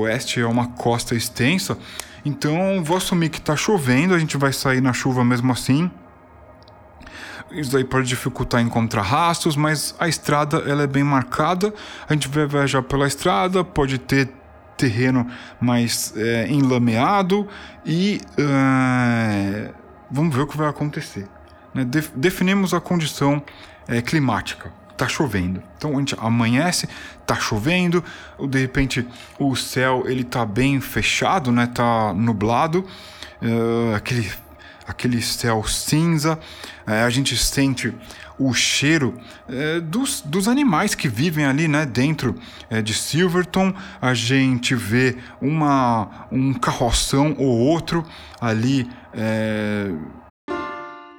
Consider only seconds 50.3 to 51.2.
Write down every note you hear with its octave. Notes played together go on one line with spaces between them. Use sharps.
D4 F4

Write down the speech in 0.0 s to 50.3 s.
oeste é uma costa extensa. Então vou assumir que está chovendo, a gente vai sair na chuva mesmo assim. Isso aí pode dificultar encontrar rastros, mas a estrada ela é bem marcada. A gente vai viajar pela estrada, pode ter terreno mais é, enlameado e uh, vamos ver o que vai acontecer. Né? De definimos a condição é, climática. Tá chovendo. Então a gente amanhece, tá chovendo, de repente o céu ele tá bem fechado, né? Tá nublado, uh, aquele aquele céu cinza, é, a gente sente o cheiro é, dos, dos animais que vivem ali né, dentro é, de Silverton, a gente vê uma, um carroção ou outro ali é,